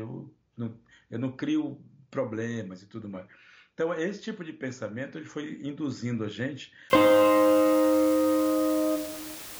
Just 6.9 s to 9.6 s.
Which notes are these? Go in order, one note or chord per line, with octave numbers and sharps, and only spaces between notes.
D#4 C5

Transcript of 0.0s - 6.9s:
Eu não, eu não crio problemas e tudo mais. Então esse tipo de pensamento ele foi induzindo a gente